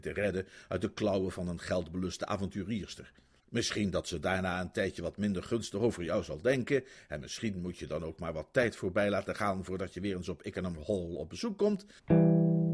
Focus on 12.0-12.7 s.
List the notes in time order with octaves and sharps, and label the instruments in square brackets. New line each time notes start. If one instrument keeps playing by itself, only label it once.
[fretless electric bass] E3 G3